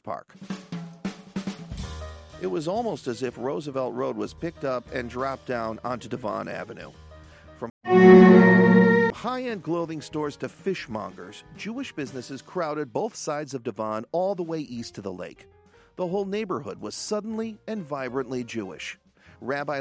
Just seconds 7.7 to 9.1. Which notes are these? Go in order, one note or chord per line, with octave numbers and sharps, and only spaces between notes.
A#2 F#3 A3 F#4
A#4